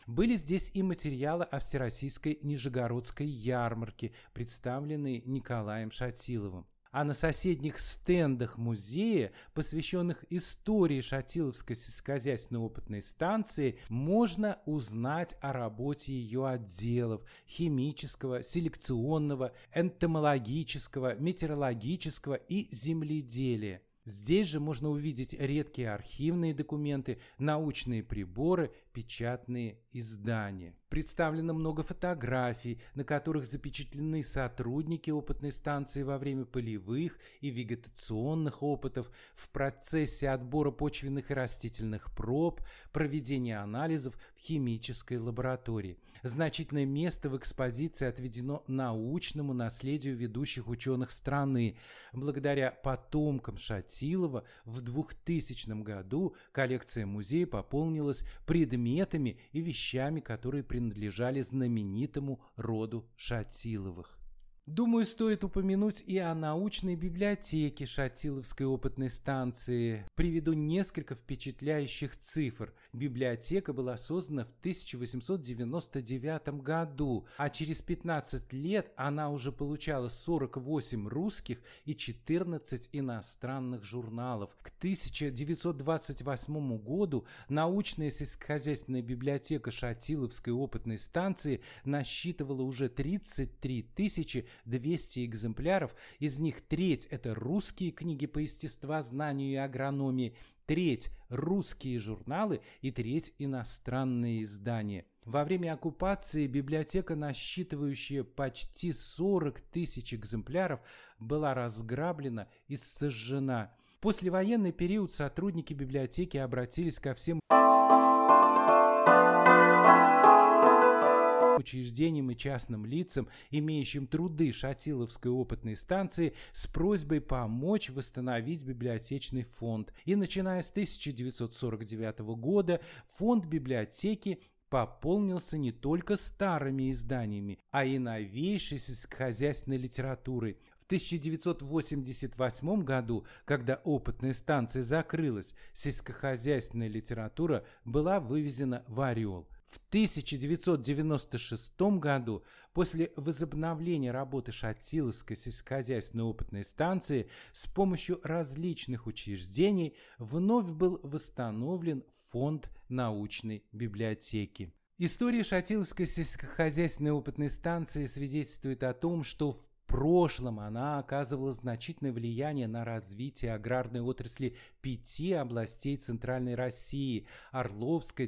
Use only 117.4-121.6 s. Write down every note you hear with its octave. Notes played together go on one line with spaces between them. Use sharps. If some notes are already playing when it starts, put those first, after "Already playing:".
A3 C4 E4 D5
A3 C4 E4 D5
A3 D4 F4 C5
D5
C5
A3 D4 F4
F3 B3 D4 F4 B4
F3 B3 D4 F4 B4
A3 C4 E4
A3 C4 E4 G#4
B3 E4 A4
B4
B3 E4 D5
B3 E4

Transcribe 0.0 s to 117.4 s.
Были здесь и материалы о Всероссийской Нижегородской ярмарке, представленные Николаем Шатиловым а на соседних стендах музея, посвященных истории Шатиловской сельскохозяйственной опытной станции, можно узнать о работе ее отделов химического, селекционного, энтомологического, метеорологического и земледелия. Здесь же можно увидеть редкие архивные документы, научные приборы, печатные издания. Представлено много фотографий, на которых запечатлены сотрудники опытной станции во время полевых и вегетационных опытов, в процессе отбора почвенных и растительных проб, проведения анализов в химической лаборатории. Значительное место в экспозиции отведено научному наследию ведущих ученых страны. Благодаря потомкам Шатилова в 2000 году коллекция музея пополнилась предметами и вещами, которые принадлежали знаменитому роду Шатиловых. Думаю, стоит упомянуть и о научной библиотеке Шатиловской опытной станции. Приведу несколько впечатляющих цифр. Библиотека была создана в 1899 году, а через 15 лет она уже получала 48 русских и 14 иностранных журналов. К 1928 году научная сельскохозяйственная библиотека Шатиловской опытной станции насчитывала уже 33 тысячи 200 экземпляров, из них треть– это русские книги по естествознанию и агрономии, треть– русские журналы и треть– иностранные издания. Во время оккупации библиотека, насчитывающая почти 40 тысяч экземпляров, была разграблена и сожжена– послевоенный период сотрудники библиотеки обратились ко всем